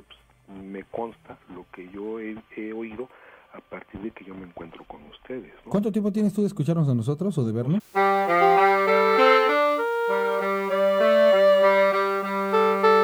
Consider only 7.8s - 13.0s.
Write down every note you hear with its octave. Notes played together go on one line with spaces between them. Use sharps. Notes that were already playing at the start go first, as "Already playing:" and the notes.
G3 G4
F3
G4
G3
G3 A4
C4
D4
A#4
G3
G3
G3 D5
A3
G3
G3
G3
G3
A4
A4